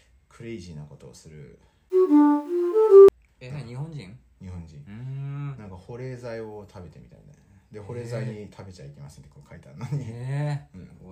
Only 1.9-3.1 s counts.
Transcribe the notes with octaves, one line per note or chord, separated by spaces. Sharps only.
F#4
D4
F4
A4
G4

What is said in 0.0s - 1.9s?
クレイジーなことをする。